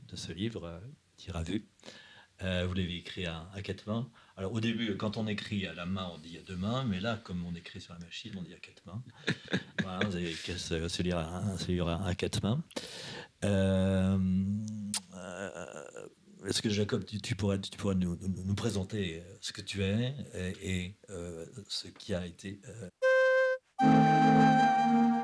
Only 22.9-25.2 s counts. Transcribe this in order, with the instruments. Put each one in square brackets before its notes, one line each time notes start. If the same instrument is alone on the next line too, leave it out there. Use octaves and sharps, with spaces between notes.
[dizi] C5
[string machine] D#3 A3 C4 [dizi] G5
[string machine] A#3